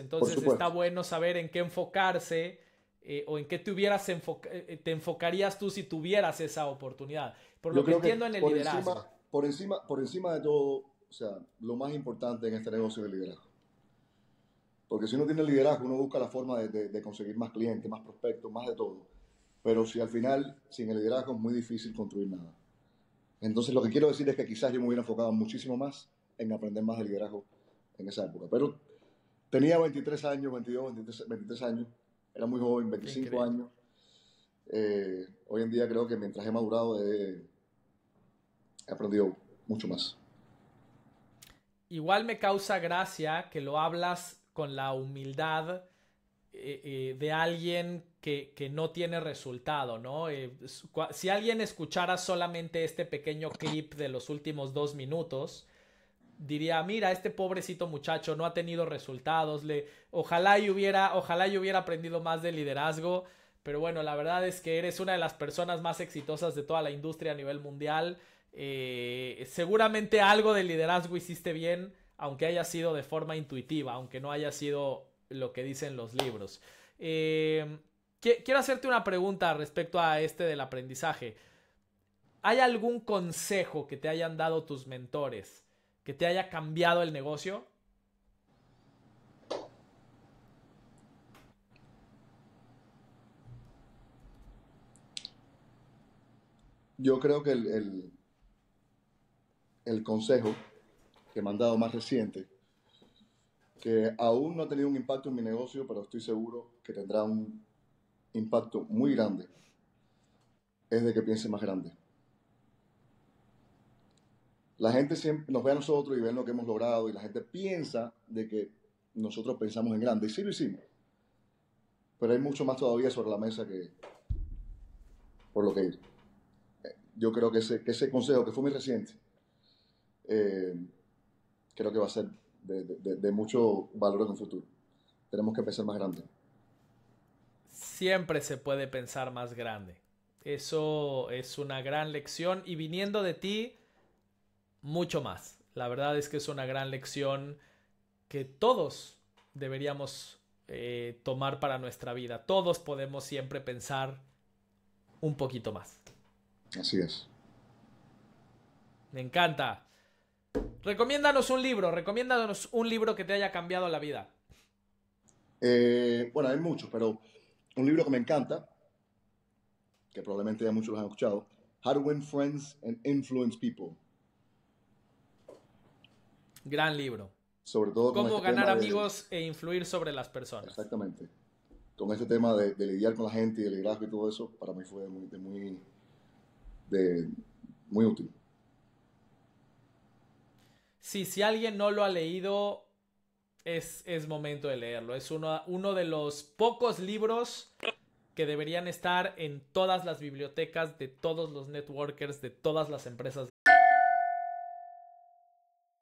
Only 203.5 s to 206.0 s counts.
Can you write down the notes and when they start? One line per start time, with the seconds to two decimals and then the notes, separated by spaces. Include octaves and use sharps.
203.66 F5 F#5 F#6 A6